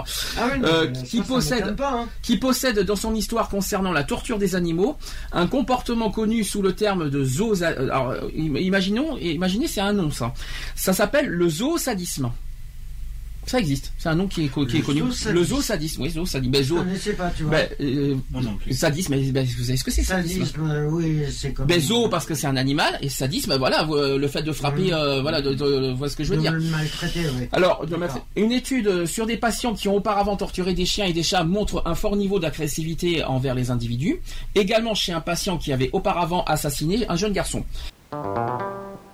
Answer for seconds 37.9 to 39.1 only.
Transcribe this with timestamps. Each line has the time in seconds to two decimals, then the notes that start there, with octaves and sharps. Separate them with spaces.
38.12 D3
38.24 G2
38.36 A#2
38.48 B2
38.60 G3